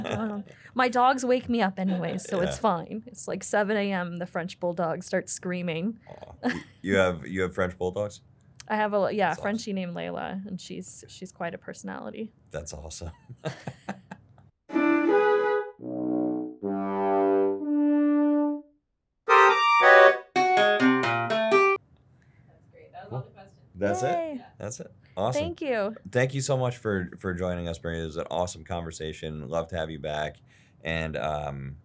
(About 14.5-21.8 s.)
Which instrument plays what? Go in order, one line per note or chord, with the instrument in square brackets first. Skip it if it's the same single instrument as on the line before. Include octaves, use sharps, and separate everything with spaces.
[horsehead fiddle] D4 E4
G#4 B4
[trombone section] B1
G2
D4
[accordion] G4 A4 A#4 C5 D#6
A#5 D6
F#4 G4 B4 C#5 D#5 F#5
[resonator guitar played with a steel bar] F#4
G#3
C3
A#2
A3
G4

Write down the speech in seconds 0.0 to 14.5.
Um, my dogs wake me up anyways so it's fine it's like 7 a.m the french bulldog starts screaming. You have you have French bulldogs. I have a yeah That's awesome. Named Layla, and she's she's quite a personality. That's awesome. That's